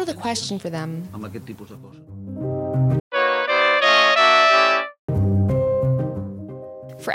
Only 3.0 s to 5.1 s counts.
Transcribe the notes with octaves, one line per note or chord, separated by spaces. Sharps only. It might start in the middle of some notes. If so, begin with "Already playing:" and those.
A#3 D#4 F#4 B4 C#5
B3 E4 G4 C5 D5
A3 C#4 F4 C#5 D#5
A#3 D4 F#4 D5 E5
A3 C#4 E4 G4